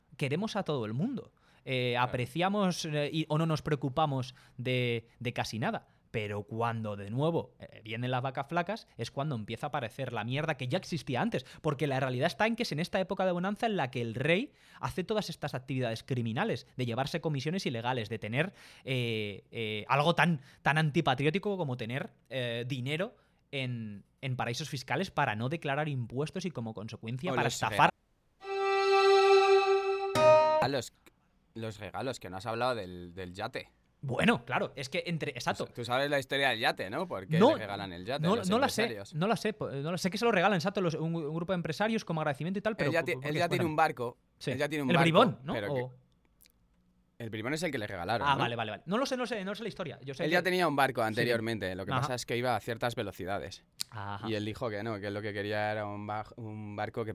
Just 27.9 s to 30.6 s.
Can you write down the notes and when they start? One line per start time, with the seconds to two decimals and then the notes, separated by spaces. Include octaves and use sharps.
28.45 G4 E6
30.15 D#4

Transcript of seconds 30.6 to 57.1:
Regalos, los regalos, que no has hablado del, del yate. Bueno, claro, es que entre. Exacto. Tú sabes la historia del yate, ¿no? ¿Por qué No, le regalan el yate? No, no la sé, no la sé, no la sé que se lo regalan, exacto, los- un, un grupo de empresarios como agradecimiento y tal, pero él ya, ¿por- ti- por él ya tiene un barco. Sí. Él ya tiene un el barco. bribón, ¿no? pero O- que- El bribón es el que le regalaron. Ah, ¿no? vale, vale, vale. No lo sé, no sé, no sé la historia. Yo sé Él que- ya tenía un barco anteriormente. Lo que Ajá. pasa es que iba a ciertas velocidades. Ajá. Y él dijo que no, que lo que quería era un, ba- un barco que